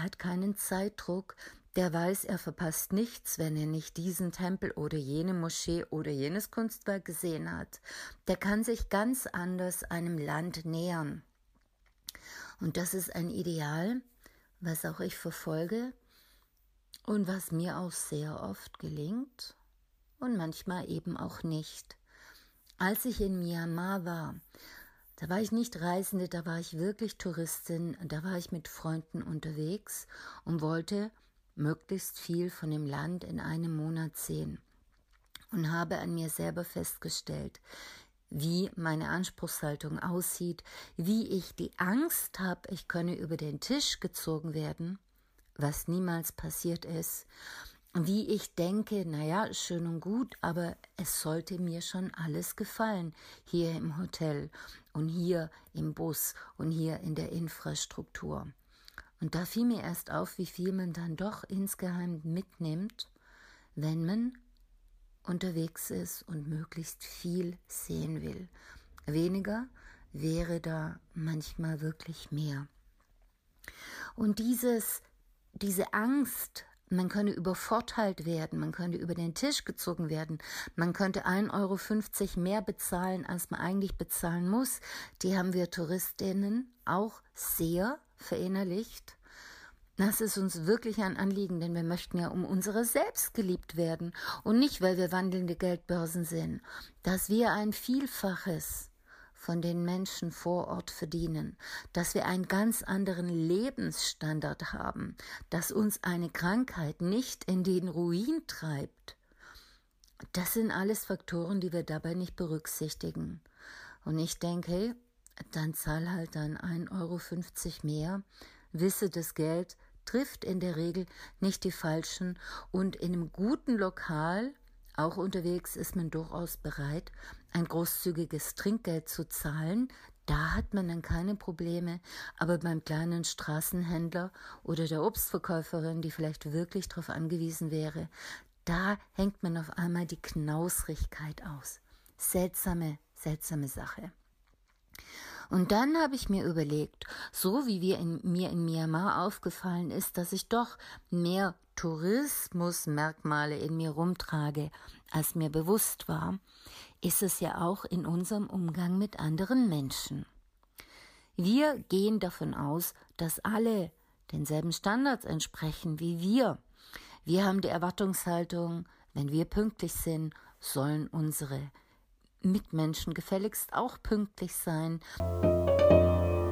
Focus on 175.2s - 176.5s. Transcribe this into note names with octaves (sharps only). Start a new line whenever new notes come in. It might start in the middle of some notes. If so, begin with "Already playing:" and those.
Already playing: F2 E5
F2 D#5
C#5
D5
F2 D#5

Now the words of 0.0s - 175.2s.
hat keinen Zeitdruck, der weiß, er verpasst nichts, wenn er nicht diesen Tempel oder jene Moschee oder jenes Kunstwerk gesehen hat. Der kann sich ganz anders einem Land nähern. Und das ist ein Ideal, was auch ich verfolge und was mir auch sehr oft gelingt und manchmal eben auch nicht. Als ich in Myanmar war, da war ich nicht Reisende, da war ich wirklich Touristin, da war ich mit Freunden unterwegs und wollte möglichst viel von dem Land in einem Monat sehen und habe an mir selber festgestellt, wie meine Anspruchshaltung aussieht, wie ich die Angst habe, ich könne über den Tisch gezogen werden, was niemals passiert ist, wie ich denke, naja, schön und gut, aber es sollte mir schon alles gefallen, hier im Hotel und hier im Bus und hier in der Infrastruktur. Und da fiel mir erst auf, wie viel man dann doch insgeheim mitnimmt, wenn man unterwegs ist und möglichst viel sehen will. Weniger wäre da manchmal wirklich mehr. Und dieses, diese Angst, man könne übervorteilt werden, man könnte über den Tisch gezogen werden, man könnte 1,50 Euro mehr bezahlen, als man eigentlich bezahlen muss, die haben wir Touristinnen auch sehr verinnerlicht. Das ist uns wirklich ein Anliegen, denn wir möchten ja um unsere selbst geliebt werden und nicht, weil wir wandelnde Geldbörsen sind, dass wir ein Vielfaches von den Menschen vor Ort verdienen, dass wir einen ganz anderen Lebensstandard haben, dass uns eine Krankheit nicht in den Ruin treibt. Das sind alles Faktoren, die wir dabei nicht berücksichtigen. Und ich denke, dann zahl halt dann 1,50 Euro mehr, wisse das Geld trifft in der Regel nicht die falschen und in einem guten Lokal auch unterwegs ist man durchaus bereit, ein großzügiges Trinkgeld zu zahlen. Da hat man dann keine Probleme. Aber beim kleinen Straßenhändler oder der Obstverkäuferin, die vielleicht wirklich darauf angewiesen wäre, da hängt man auf einmal die Knausrigkeit aus. Seltsame, seltsame Sache. Und dann habe ich mir überlegt, so wie wir in, mir in Myanmar aufgefallen ist, dass ich doch mehr Tourismusmerkmale in mir rumtrage, als mir bewusst war, ist es ja auch in unserem Umgang mit anderen Menschen. Wir gehen davon aus, dass alle denselben Standards entsprechen wie wir. Wir haben die Erwartungshaltung, wenn wir pünktlich sind, sollen unsere Mitmenschen gefälligst auch pünktlich sein.